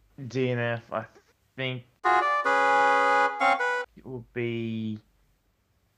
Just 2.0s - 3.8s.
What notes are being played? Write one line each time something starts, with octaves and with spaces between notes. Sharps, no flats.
F4 F#4 G#4
D5
C#4 G#4 B4
C4 C#4 F5 C#6
B4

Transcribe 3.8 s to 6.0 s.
will be.